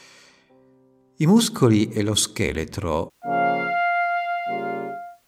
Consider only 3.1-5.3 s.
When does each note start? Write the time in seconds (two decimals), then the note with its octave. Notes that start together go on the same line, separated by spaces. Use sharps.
3.24 C#3 F3 A#3 C#4 F5
4.47 C#3 G3 A#3 F4